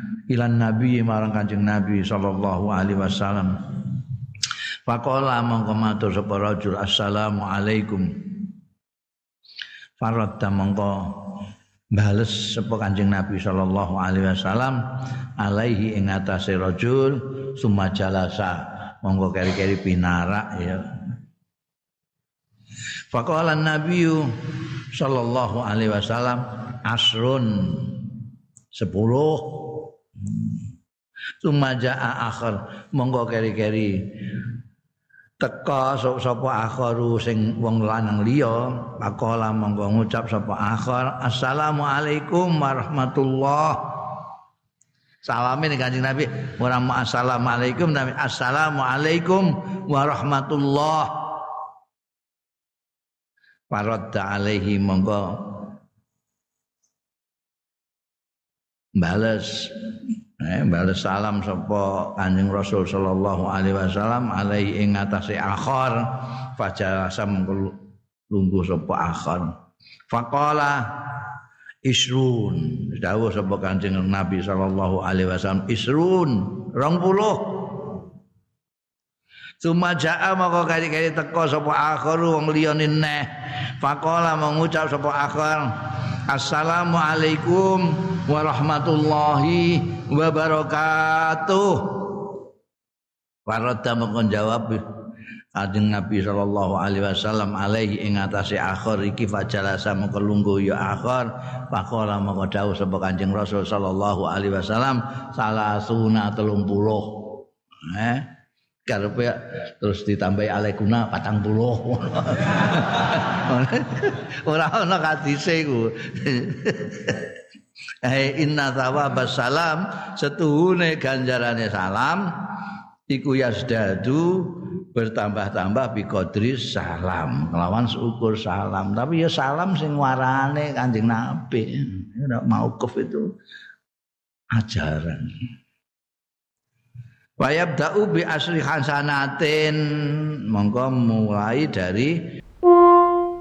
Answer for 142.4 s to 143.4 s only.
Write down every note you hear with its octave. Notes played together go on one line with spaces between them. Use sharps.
F4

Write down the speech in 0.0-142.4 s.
ilan nabi marang kanjeng nabi sallallahu alaihi wasallam. Faqala mongko matur sapa rajul assalamu alaikum. Faradda mongko bales sapa kanjeng nabi sallallahu alaihi wasallam alaihi ing atase rajul summa jalasa. Monggo keri-keri pinarak ya. Faqala nabi sallallahu alaihi wasallam asrun sepuluh Sumaja'a akhir monggo keri-keri. Teka sapa akharu sing wong lanang liya pakola monggo ngucap sapa akhir assalamualaikum warahmatullah. Salamin kanjeng Nabi ora assalamualaikum Nabi assalamualaikum warahmatullah. Faradda alaihi monggo bales. Eh, bales salam sapa Kanjeng Rasul sallallahu alaihi wasallam alaihi ing atase akhir fajalasa lungguh sapa akhir faqala isrun. Dawuh sapa Kanjeng Nabi sallallahu alaihi wasallam isrun 20 Suma ja'a maka kali-kali teko sapa akhir wong liyane neh. Faqala mengucap sapa akhir Assalamualaikum warahmatullahi wabarakatuh. Warada mengkon jawab Kanjeng Nabi sallallahu alaihi wasallam alaihi ing atase akhir iki fajalasa mengko lungguh ya akhir. Faqala mengko dawuh sapa Kanjeng Rasul sallallahu alaihi wasallam salasuna 30 eh karepe terus ditambahi alaikuna patang puluh. Ora ana hadise iku. Eh inna thawabas salam setuhune ganjarane salam iku yasdadu bertambah-tambah bi salam. Lawan seukur salam. Tapi ya salam sing warane Kanjeng Nabi. Ora maukuf itu ajaran Wayabda'u bi asri hasanatin monggo mulai dari